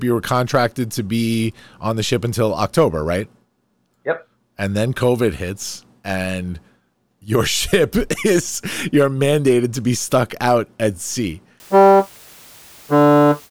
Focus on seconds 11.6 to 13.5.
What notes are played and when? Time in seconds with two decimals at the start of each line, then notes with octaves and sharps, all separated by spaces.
11.72 G3
12.91 D3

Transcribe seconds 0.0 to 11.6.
You were contracted to be on the ship until October, right? Yep. And then COVID hits, and your ship is you're mandated to be stuck out at sea.